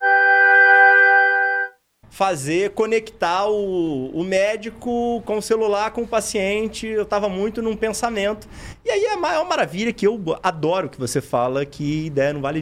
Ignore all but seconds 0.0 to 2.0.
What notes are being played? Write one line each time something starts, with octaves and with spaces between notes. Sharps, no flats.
G4 B4 G5 G6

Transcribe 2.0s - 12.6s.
fazer, conectar o, o médico com o celular, com o paciente. Eu tava muito num pensamento. E aí é a maior maravilha que eu adoro que você fala que ideia não vale